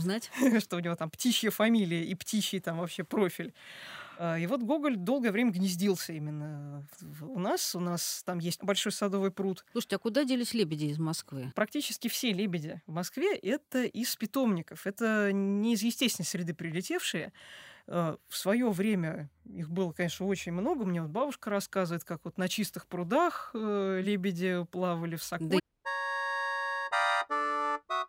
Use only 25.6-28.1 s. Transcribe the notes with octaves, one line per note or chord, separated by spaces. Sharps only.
C#5 A#5
D5 F5 G5 A#5 B5 D#6
D4 A4 D5
F#4 E5 D#6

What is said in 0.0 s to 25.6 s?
знать. Что у него там птичья фамилия и птичий там вообще профиль. А, и вот Гоголь долгое время гнездился именно у нас. У нас там есть большой садовый пруд. Слушайте, а куда делись лебеди из Москвы? Практически все лебеди в Москве— это из питомников. Это не из естественной среды прилетевшие. А, в свое время их было, конечно, очень много. Мне вот бабушка рассказывает, как вот на чистых прудах э, лебеди плавали в сокольниках.